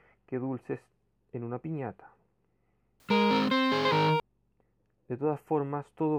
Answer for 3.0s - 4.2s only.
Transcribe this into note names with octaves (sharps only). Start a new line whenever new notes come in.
G#3 A#4
C4
C4 C5
G#4
C5
D#3 A#4